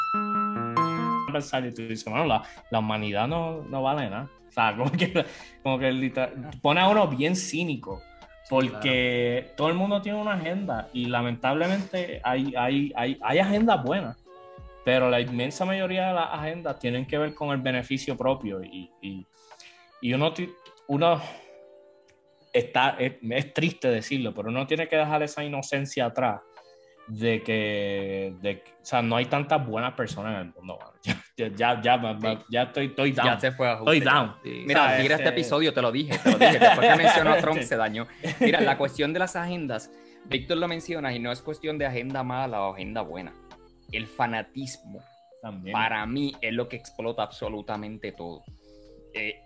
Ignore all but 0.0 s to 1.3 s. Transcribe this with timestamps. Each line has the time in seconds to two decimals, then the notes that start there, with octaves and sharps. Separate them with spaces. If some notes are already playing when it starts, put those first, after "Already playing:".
Already playing: E6
0.14 G#3
0.35 G#3
0.56 A#2
0.77 E3 C6
0.97 A#3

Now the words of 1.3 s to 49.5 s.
a pensar y tú dices, bueno, la, la humanidad no, no, vale nada, o sea, como que, como que pone a uno bien cínico, porque todo el mundo tiene una agenda y lamentablemente hay, hay, hay, hay agendas buenas, pero la inmensa mayoría de las agendas tienen que ver con el beneficio propio y, y y uno, uno está, es, triste decirlo, pero uno tiene que dejar esa inocencia atrás de que, de, o sea, no hay tantas buenas personas en el mundo. Ya, ya, ya, ya, estoy, estoy down. Ya se fue Estoy down. Mira, mira este... episodio, te lo dije, te lo dije. Después que mencionó a Trump se dañó. Mira, la cuestión de las agendas, Víctor lo menciona y no es cuestión de agenda mala o agenda buena. El fanatismo, También. para mí, es lo que explota absolutamente todo. Eh,